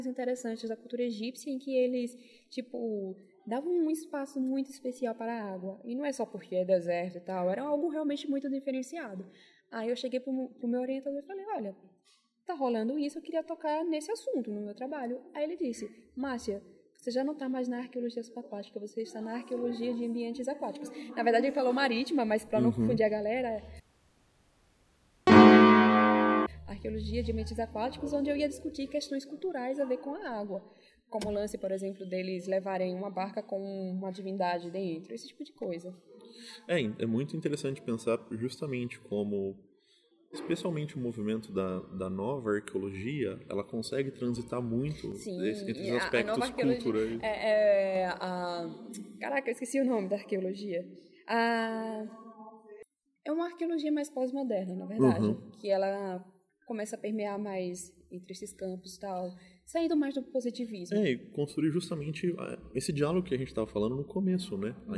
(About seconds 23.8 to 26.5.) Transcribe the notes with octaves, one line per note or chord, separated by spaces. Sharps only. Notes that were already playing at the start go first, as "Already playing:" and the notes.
G#2 A3 F#4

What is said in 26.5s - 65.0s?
arqueologia de ambientes aquáticos, onde eu ia discutir questões culturais a ver com a água. Como o lance, por exemplo, deles levarem uma barca com uma divindade dentro, esse tipo de coisa. É, é muito interessante pensar justamente como especialmente o movimento da, da nova arqueologia, ela consegue transitar muito Sim, entre os aspectos culturais. É, é, a... Caraca, eu esqueci o nome da arqueologia. A... É uma arqueologia mais pós-moderna, na verdade, uhum. que ela começa a permear mais entre esses campos e tal, saindo mais do positivismo. É, e construir justamente ah, esse diálogo que a gente estava falando no começo, né? A uhum.